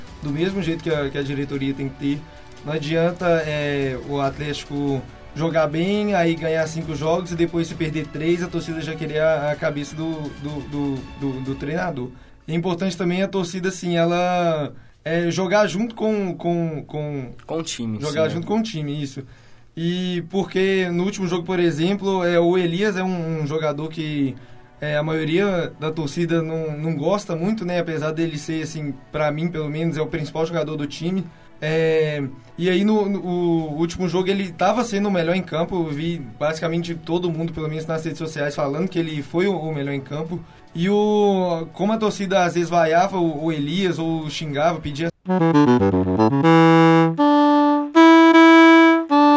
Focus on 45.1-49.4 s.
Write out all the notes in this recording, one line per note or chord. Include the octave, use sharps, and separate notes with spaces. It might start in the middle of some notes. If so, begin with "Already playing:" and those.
F#3
E3
D3
B2
G2
F#2
F#2
A2
C#3
E3
D4
E4
E4
D4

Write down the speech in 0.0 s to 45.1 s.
do mesmo jeito que a, que a diretoria tem que ter. Não adianta é, o Atlético jogar bem, aí ganhar cinco jogos e depois se perder três, a torcida já querer a, a cabeça do, do, do, do, do treinador. É importante também a torcida, assim, ela é, jogar junto com, com, com... Com o time. Jogar sim, junto né? com o time, isso. E porque no último jogo, por exemplo, é, o Elias é um, um jogador que é, a maioria da torcida não, não gosta muito, né? Apesar dele ser, assim, para mim, pelo menos, é o principal jogador do time. É, e aí no, no último jogo ele estava sendo o melhor em campo. Eu vi basicamente todo mundo, pelo menos nas redes sociais, falando que ele foi o, o melhor em campo. E o como a torcida às vezes vaiava o, o Elias ou xingava, pedia a